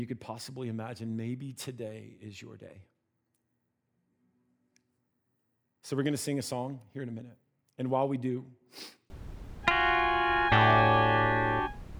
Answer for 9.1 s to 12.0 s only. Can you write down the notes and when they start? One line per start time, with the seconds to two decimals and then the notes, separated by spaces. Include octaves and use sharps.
9.68 F4 F#4 G#5
10.52 A2 D4 F#4 G4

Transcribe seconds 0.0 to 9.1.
you could possibly imagine. Maybe today is your day. So we're going to sing a song here in a minute. And while we do,